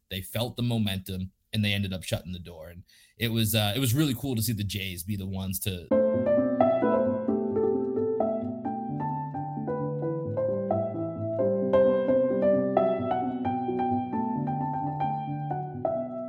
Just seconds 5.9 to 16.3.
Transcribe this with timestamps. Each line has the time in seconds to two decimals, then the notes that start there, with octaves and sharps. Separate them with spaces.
5.91 A3 C5
6.14 B2
6.26 D5
6.37 C4
6.60 B2 E5
6.82 A3 B4
6.94 C5
7.06 B2
7.28 A3 G4
7.51 B2
7.56 A4
7.63 G4
7.73 C4
7.96 B2 A4
8.20 A3 E5
8.42 B2
8.65 A3 G5
8.89 D3
9.00 A5
9.10 C4
9.34 D3 G5
9.57 A3
9.67 B4
9.79 D3
10.02 E3 B4
10.25 A2
10.37 C5
10.48 G3
10.71 A2 E5
10.94 E3
11.16 A2
11.39 G3 C5
11.62 C3
11.73 C5
11.85 B3
12.07 C3 C5
12.30 G3
12.42 D5
12.53 C3
12.76 F#3 E5
12.98 B2
13.11 F#5
13.22 C4
13.44 B2 G5
13.68 F#3
13.79 G5
13.91 B2
14.13 A3 A5
14.35 D3
14.47 G5
14.58 C4 A5
14.73 G5
14.81 D3
14.87 A5
15.00 A3 G5
15.27 D3
15.51 F#3 F#5
15.73 B2
15.85 E5
15.95 B3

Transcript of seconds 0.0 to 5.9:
They felt the momentum and they ended up shutting the door. And it was uh, it was really cool to see the Jays be the ones to